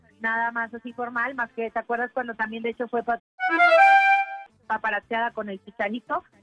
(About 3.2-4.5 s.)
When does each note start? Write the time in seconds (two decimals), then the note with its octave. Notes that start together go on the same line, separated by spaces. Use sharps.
3.40 F#5
3.49 E4
3.59 F5
3.68 E5
3.77 G5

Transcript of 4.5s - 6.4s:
paparacheada con el Chichanito?